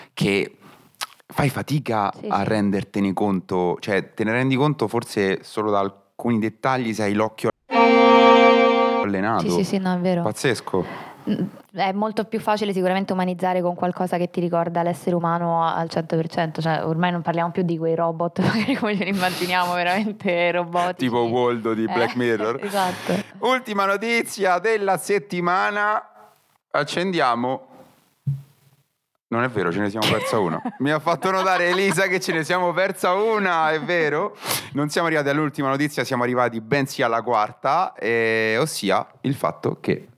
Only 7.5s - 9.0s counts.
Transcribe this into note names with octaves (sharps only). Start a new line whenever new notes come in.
A#3 C4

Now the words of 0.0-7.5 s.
che fai fatica sì, a sì. rendertene conto, cioè te ne rendi conto forse solo dal alcuni dettagli se hai l'occhio